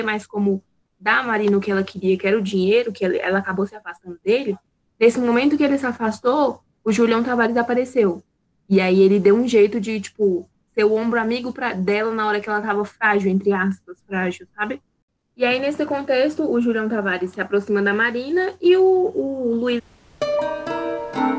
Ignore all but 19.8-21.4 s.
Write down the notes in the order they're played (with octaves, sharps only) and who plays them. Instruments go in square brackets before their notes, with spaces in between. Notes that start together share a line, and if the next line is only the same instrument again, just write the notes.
[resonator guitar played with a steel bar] D5
D#4
E4 A#4
[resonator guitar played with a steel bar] G#3 A3 A#4 [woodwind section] C4 D4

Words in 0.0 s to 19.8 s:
mais como dar a Marina o que ela queria, que era o dinheiro, que ela acabou se afastando dele. Nesse momento que ele se afastou, o Julião Tavares apareceu. E aí ele deu um jeito de, tipo, ser o ombro amigo pra, dela na hora que ela tava frágil, entre aspas, frágil, sabe? E aí, nesse contexto, o Julião Tavares se aproxima da Marina e o, o Luiz